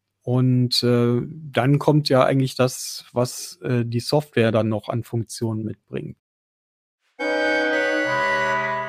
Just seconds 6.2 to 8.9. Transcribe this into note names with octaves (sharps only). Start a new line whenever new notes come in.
C#4 D#4 B4 F#5 G5 G6 C#7
C#5 F#6 B6
C3 G#3 B5